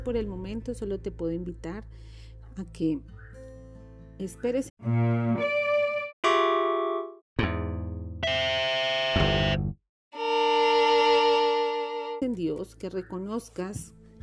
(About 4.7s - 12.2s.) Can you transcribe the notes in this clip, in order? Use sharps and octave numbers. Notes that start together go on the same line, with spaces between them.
A#2
D5
F4 G4 G#4 E5 C#6 D6
E2 G#2
C5 E5
G1 E2
D4 A#4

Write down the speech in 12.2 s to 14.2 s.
en Dios, que reconozcas